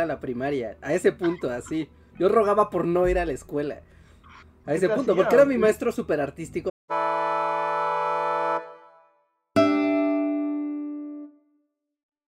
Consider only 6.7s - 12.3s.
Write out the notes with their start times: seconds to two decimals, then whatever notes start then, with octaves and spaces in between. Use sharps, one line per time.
6.90 E3 E4 A4 B4 D5
9.56 D4 G4 E5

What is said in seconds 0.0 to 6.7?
a la primaria. A ese punto, así. Yo rogaba por no ir a la escuela. A ese punto, porque era mi maestro súper artístico.